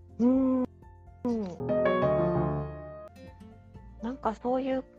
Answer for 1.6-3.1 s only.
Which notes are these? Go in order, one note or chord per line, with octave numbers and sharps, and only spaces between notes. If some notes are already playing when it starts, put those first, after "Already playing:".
Already playing: E1
B2 D#5
F#3 C#5
D2 D#5
F3
D2